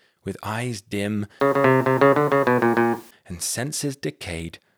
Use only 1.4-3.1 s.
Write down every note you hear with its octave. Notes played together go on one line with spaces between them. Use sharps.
C#3
C#3
C3
C3
C#3
D3
C#3
B2
A#2
A#2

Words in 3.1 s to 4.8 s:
and senses decayed,